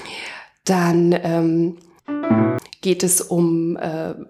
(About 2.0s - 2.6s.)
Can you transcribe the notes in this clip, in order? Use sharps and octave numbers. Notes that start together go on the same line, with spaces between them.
D4
E4
A2
B2